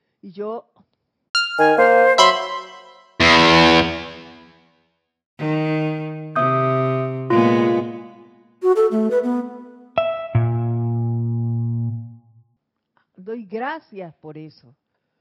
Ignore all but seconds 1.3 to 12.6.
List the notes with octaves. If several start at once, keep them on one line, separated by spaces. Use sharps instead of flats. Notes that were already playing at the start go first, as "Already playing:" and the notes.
F6
D#3 G#5
A#3 C5
F#3 E5 B5 C6
E2
D#3
C3 E5 D#6 G6
A#2 G#3 B3 F4
F#4
A4
A3
B4
B3
E5
A#2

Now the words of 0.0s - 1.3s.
y yo